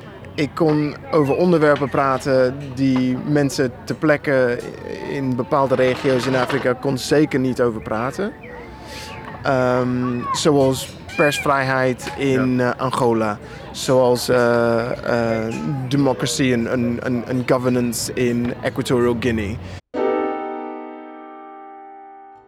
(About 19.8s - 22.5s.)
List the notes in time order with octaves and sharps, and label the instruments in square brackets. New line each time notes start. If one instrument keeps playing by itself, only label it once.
[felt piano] B3 D#4 G4 A4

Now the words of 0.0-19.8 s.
ik kon over onderwerpen praten die mensen ter plekke in bepaalde regio's in Afrika kon zeker niet over praten. Um, zoals persvrijheid in ja. uh, Angola, zoals uh, uh, democracy en, governance in Equatorial Guinea.